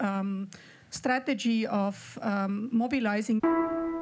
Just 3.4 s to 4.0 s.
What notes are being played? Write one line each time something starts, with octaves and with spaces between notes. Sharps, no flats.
E4